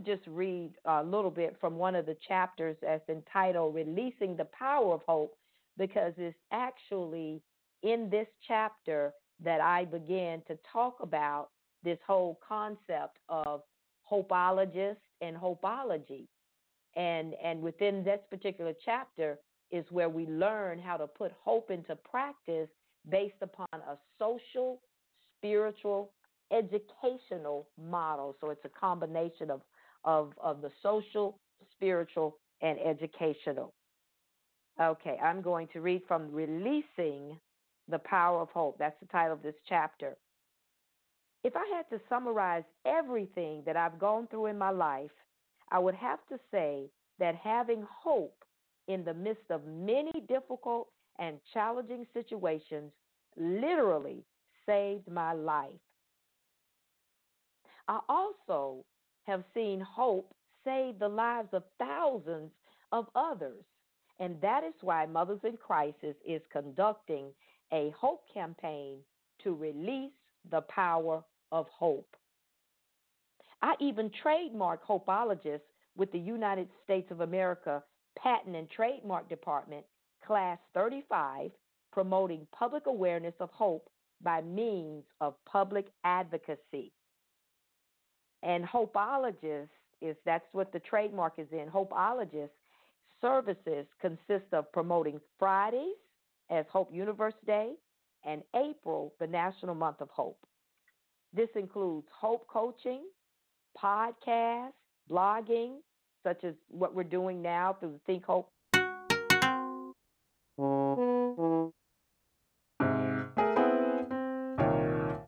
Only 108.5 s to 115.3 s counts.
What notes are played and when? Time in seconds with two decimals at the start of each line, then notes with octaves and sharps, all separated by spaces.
108.74 F#4
109.10 A#4
109.30 F#4
109.42 C4
110.59 C#3
110.97 B3
111.38 E3
112.80 G#2 C3
113.37 A3 G#4 A#4
113.56 B3 C4 E4 G#4 F#5
114.11 C4
114.58 C2 A#2 D#3 A#4 C#5 G5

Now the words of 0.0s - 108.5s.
to just read a little bit from one of the chapters that's entitled Releasing the Power of Hope, because it's actually in this chapter that I began to talk about this whole concept of hopeologist and hopeology. And, and within this particular chapter is where we learn how to put hope into practice based upon a social, spiritual, educational model. So it's a combination of, of, of the social, spiritual, and educational. Okay, I'm going to read from Releasing the Power of Hope. That's the title of this chapter. If I had to summarize everything that I've gone through in my life, I would have to say that having hope in the midst of many difficult and challenging situations literally saved my life. I also have seen hope save the lives of thousands of others. And that is why Mothers in Crisis is conducting a hope campaign to release the power of hope. I even trademark Hopeologist with the United States of America Patent and Trademark Department, Class 35, promoting public awareness of hope by means of public advocacy. And Hopeologist is that's what the trademark is in. Hopeologist services consist of promoting Fridays as Hope Universe Day and April, the National Month of Hope. This includes hope coaching, podcasts, blogging, such as what we're doing now through the Think Hope